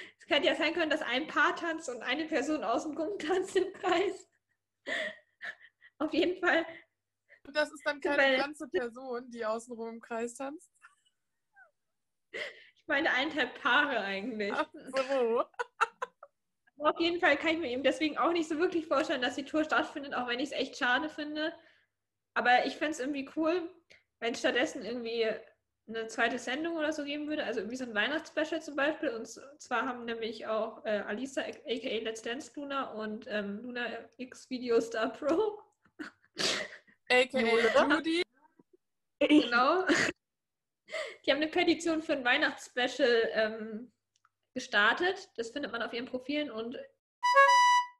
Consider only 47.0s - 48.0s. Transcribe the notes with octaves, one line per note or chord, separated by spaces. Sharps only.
B5
C#5
B5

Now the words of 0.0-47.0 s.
es könnte ja sein können, dass ein Paar tanzt und eine Person außen rum tanzt im Kreis. Auf jeden Fall. Und das ist dann keine ganze Person, die außenrum im Kreis tanzt? Ich meine eineinhalb Paare eigentlich. Ach so. auf jeden Fall kann ich mir eben deswegen auch nicht so wirklich vorstellen, dass die Tour stattfindet, auch wenn ich es echt schade finde. Aber ich fände es irgendwie cool, wenn stattdessen irgendwie eine zweite Sendung oder so geben würde, also irgendwie so ein Weihnachtsspecial zum Beispiel. Und zwar haben nämlich auch äh, Alisa, aka Let's Dance Luna und ähm, Luna X Video Star Pro. aka Judy. Genau. Die haben eine Petition für ein Weihnachtsspecial ähm, gestartet. Das findet man auf ihren Profilen und